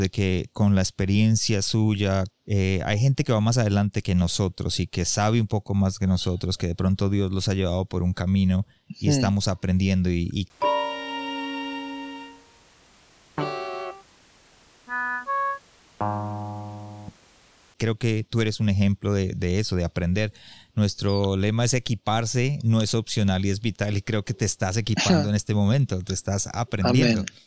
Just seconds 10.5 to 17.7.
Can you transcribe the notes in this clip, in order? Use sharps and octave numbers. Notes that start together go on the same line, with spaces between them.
C#4 G4 A#4 D5 A#5 B5
D3 F#4 G4 C#5 E5
B3
C#5
G#2 G3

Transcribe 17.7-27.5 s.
creo que tú eres un ejemplo de, de, eso, de aprender. Nuestro lema es equiparse, no es opcional y es vital. Y creo que te estás equipando en este momento, te estás aprendiendo.